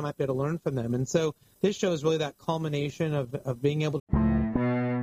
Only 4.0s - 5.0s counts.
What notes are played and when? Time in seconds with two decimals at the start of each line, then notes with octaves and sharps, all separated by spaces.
4.13 C#2 A2 F3
4.55 B2 B3